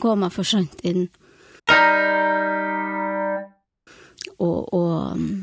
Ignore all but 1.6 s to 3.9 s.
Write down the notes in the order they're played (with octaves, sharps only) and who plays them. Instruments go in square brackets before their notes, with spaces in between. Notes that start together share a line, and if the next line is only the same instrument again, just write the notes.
[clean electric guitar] G3 D#4 A#4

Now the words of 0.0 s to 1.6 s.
komme for sent inn,